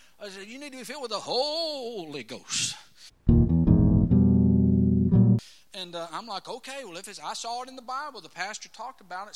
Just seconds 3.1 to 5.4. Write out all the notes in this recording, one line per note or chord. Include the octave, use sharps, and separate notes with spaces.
F1 D#2 A#2
E2
E1 A#1 E2 G#2
F2 B2 G3
A#2 F#3 G3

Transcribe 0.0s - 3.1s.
I said, "You need to be filled with the Holy Ghost."